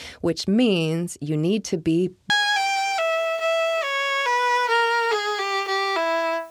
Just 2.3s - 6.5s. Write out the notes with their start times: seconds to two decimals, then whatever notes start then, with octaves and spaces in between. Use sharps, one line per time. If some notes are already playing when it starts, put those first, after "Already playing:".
Already playing: G#5
2.56 G5
2.98 E5
3.41 E5
3.83 C#5
4.26 B4
4.69 A#4
5.11 G#4
5.39 G4
5.68 G4
5.96 E4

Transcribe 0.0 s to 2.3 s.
which means you need to be